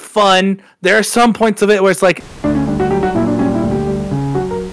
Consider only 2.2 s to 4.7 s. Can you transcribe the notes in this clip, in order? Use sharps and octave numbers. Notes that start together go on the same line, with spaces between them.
D2 D4
C#4
G3 D4
F#4
F#3 G4
F#4
A#2 E4
D4
G3 C#4
E4
D2
G4
G3
C#3
F#3 F#4
A#4